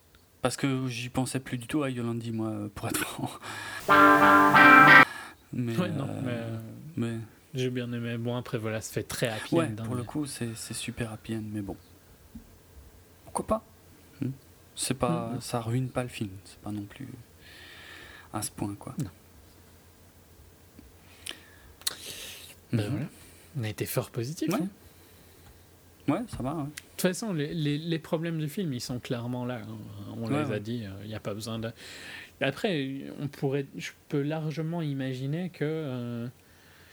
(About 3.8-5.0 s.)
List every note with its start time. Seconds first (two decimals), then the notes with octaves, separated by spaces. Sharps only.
3.88 G2 D3 G3
4.21 G2 D3 G3
4.54 D3 G3 C4 D#4 G4
4.87 D3 G3 C4 D#4 G4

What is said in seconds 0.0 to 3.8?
Parce que j'y pensais plus du tout à Yolandi, moi, pour être franc.